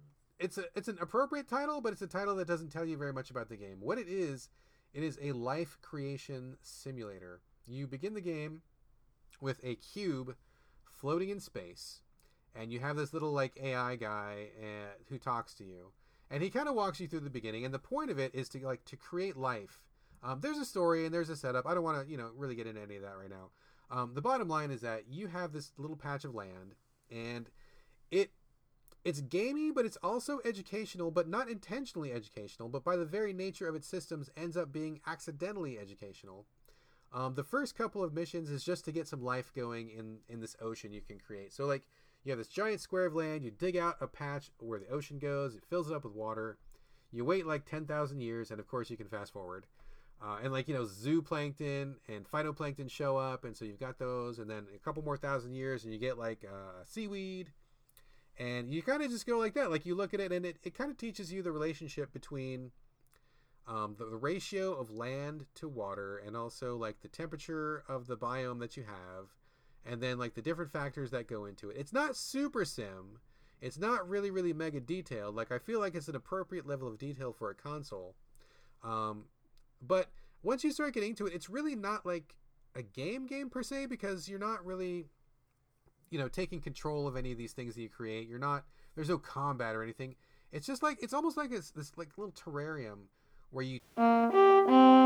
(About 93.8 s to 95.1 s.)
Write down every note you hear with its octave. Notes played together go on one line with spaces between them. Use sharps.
A#3
G4
C4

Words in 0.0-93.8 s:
it's a it's an appropriate title, but it's a title that doesn't tell you very much about the game. What it is, it is a life creation simulator. You begin the game with a cube floating in space, and you have this little like AI guy uh, who talks to you, and he kind of walks you through the beginning. And the point of it is to like to create life. Um, there's a story and there's a setup. I don't want to you know really get into any of that right now. Um, the bottom line is that you have this little patch of land, and it it's gamey, but it's also educational, but not intentionally educational, but by the very nature of its systems ends up being accidentally educational. Um, the first couple of missions is just to get some life going in, in this ocean you can create. So, like, you have this giant square of land, you dig out a patch where the ocean goes, it fills it up with water. You wait like 10,000 years, and of course, you can fast forward. Uh, and, like, you know, zooplankton and phytoplankton show up, and so you've got those, and then a couple more thousand years, and you get like uh, seaweed and you kind of just go like that. Like you look at it and it, it kind of teaches you the relationship between um, the, the, ratio of land to water and also like the temperature of the biome that you have and then like the different factors that go into it. It's not super sim. It's not really really mega detailed. Like i feel like it's an appropriate level of detail for a console. Um, but once you start getting into it it's really not like a game game per se because you're not really you know taking control of any of these things that you create. You're not there's no combat or anything. It's just like it's almost like it's this like little terrarium where you